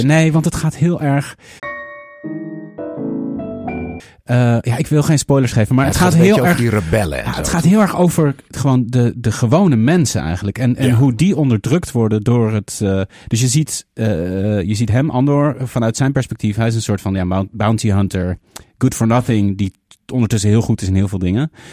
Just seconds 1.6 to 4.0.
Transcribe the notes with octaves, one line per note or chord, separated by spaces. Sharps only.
D5 C#6 A#6 C#7
D#3 E3 G#3 D#4
D#4 F4 B4 D5 E5
C#3 E3 A3 B3 C#4
G1 E5
G1 E2 C4 F#4 F#5 D7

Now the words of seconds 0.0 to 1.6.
Jedi. Nee, want het gaat heel erg.